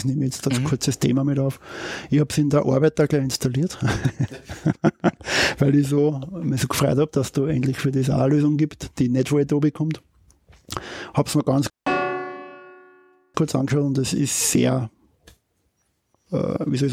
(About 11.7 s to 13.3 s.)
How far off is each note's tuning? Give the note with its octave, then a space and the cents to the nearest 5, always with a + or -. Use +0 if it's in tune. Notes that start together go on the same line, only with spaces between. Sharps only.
D4 -45 F#4 -10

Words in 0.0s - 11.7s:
nehme ich jetzt als kurzes Thema mit auf. Ich habe es in der Arbeit da gleich installiert, weil ich so, mich so gefreut habe, dass da endlich für das auch eine Lösung gibt, die nicht von Adobe kommt. Hab's mir ganz